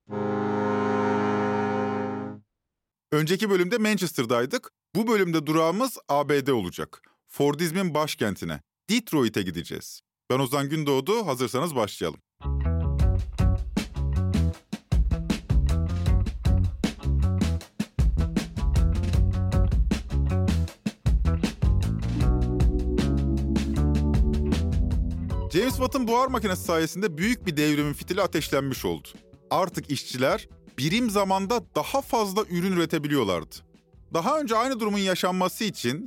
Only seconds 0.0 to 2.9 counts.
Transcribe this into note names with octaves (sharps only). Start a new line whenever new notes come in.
G#2 C3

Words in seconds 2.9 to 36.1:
Önceki bölümde Manchester'daydık. Bu bölümde durağımız ABD olacak. Fordizmin başkentine, Detroit'e gideceğiz. Ben Ozan Gündoğdu, hazırsanız başlayalım. James Watt'ın buhar makinesi sayesinde büyük bir devrimin fitili ateşlenmiş oldu. Artık işçiler birim zamanda daha fazla ürün üretebiliyorlardı. Daha önce aynı durumun yaşanması için